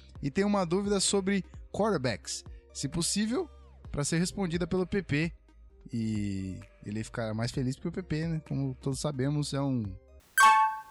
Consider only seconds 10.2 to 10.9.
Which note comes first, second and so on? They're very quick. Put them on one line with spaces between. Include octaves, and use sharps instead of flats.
G6 C#6 A5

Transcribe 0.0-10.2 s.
E tenho uma dúvida sobre quarterbacks, se possível, para ser respondida pelo PP. E ele ficar mais feliz porque o PP, né, como todos sabemos, é um,